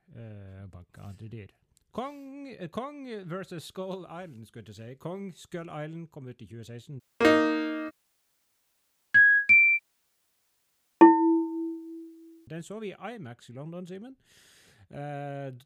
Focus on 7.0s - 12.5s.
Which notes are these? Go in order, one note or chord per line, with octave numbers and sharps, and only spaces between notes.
A#3 D#4
G#6
D7
E4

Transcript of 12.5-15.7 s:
Den så vi i IMAX i London, Simen. Uh,